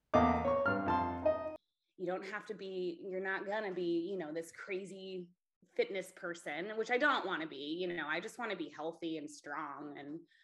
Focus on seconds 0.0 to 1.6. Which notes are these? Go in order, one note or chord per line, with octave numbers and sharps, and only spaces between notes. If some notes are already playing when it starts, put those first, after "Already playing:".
E2 A#3 A4 D#5 F5 D6
C#5 C#6
G2 F6
F2 A5 C6
D#4 D#5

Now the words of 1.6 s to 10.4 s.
you don't have to be, you're not gonna be, you know, this crazy fitness person, which I don't want to be, you know, I just want to be healthy and strong and